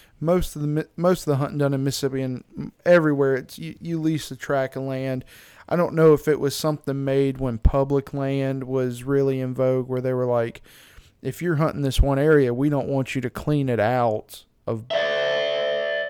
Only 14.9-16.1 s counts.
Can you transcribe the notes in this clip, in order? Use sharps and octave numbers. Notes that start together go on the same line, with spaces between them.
D5 E5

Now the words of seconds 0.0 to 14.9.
most of the most of the hunting done in Mississippi and everywhere, it's you, you lease a tract of land. I don't know if it was something made when public land was really in vogue, where they were like, if you're hunting this one area, we don't want you to clean it out of